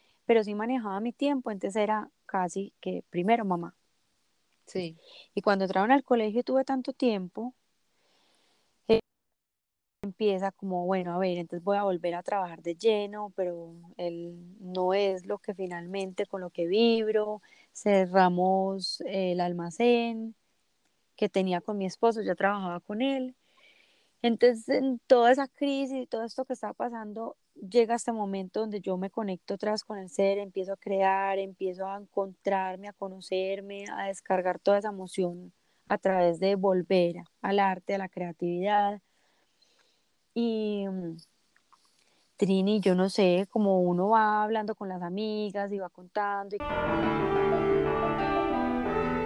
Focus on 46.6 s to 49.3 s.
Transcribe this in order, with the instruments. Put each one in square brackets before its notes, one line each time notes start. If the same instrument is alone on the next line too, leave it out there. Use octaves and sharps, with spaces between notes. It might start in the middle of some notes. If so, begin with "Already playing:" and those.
Already playing: [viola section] D4
[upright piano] E1
[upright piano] D2 [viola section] E4
[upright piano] D2
[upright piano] D2 [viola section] G4
[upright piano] D2
[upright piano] E4 [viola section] G4
[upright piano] D3
[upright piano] D2 [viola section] D4
[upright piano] E4
[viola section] D4 [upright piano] G4
[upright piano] E4
[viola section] B3 [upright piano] G4
[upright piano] G4
[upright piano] E2 [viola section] A4
[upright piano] B3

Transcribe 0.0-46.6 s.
pero sí manejaba mi tiempo, entonces era casi que primero mamá. Sí. Y cuando entraron al colegio tuve tanto tiempo empieza como, bueno, a ver, entonces voy a volver a trabajar de lleno, pero él no es lo que finalmente con lo que vibro, cerramos el almacén que tenía con mi esposo, ya trabajaba con él. Entonces, en toda esa crisis y todo esto que estaba pasando, llega este momento donde yo me conecto otra vez con el ser, empiezo a crear, empiezo a encontrarme, a conocerme, a descargar toda esa emoción a través de volver al arte, a la creatividad, y mm, Trini, yo no sé, como uno va hablando con las amigas y va contando, y